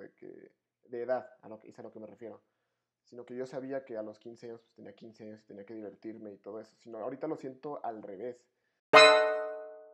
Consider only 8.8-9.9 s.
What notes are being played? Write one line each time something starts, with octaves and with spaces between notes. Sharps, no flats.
A4 D#5 F#5 C6 D#6 E6